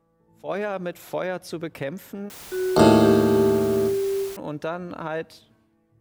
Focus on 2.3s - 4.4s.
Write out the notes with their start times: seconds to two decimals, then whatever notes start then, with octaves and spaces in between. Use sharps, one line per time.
2.52 F#4
2.77 D#2 A2
3.03 G4